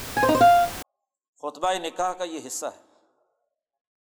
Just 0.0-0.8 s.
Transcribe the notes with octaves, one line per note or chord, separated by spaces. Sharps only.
G#5
C5
D#4
C5
F5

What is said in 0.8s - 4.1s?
خطبہ نکاح کا یہ حصہ ہے۔